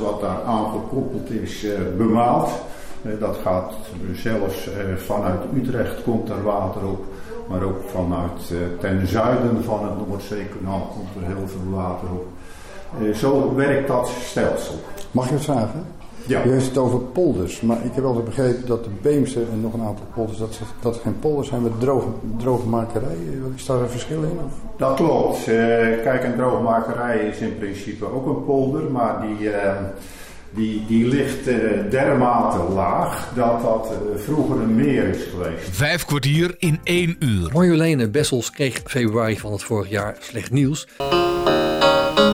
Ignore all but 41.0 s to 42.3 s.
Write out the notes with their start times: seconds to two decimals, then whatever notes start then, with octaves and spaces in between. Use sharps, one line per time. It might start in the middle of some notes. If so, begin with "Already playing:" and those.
Already playing: C#3
41.12 F3
41.47 D#2
41.81 D#3 C#4
42.17 G#3 C#4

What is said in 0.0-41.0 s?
wat daar aan gekoppeld is bemaalt. Dat gaat zelfs vanuit Utrecht komt er water op. Maar ook vanuit eh, ten zuiden van het Noordzeekanaal komt er heel veel water op. Eh, zo werkt dat stelsel. Mag je wat vragen? Ja. U heeft het over polders, maar ik heb altijd begrepen dat de Beemster en nog een aantal polders, dat, ze- dat geen polders zijn met droge, droogmakerij. Is daar een verschil in? Of? Dat klopt. Eh, kijk, een droogmakerij is in principe ook een polder, maar die, eh, die, die ligt eh, dermate laag dat dat eh, vroeger een meer is geweest. Vijf kwartier in één uur. Marjoleine Bessels kreeg februari van het vorig jaar slecht nieuws